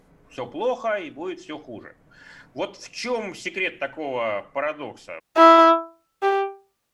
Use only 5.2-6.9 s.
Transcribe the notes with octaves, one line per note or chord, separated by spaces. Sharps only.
E4
G4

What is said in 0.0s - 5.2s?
Все плохо и будет все хуже. Вот в чем секрет такого парадокса?